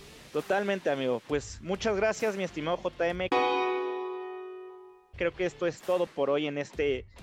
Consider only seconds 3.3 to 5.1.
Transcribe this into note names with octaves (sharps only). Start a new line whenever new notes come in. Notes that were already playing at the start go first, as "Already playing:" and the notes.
F#4 G#4 B4 D#5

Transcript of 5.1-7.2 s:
Creo que esto es todo por hoy en este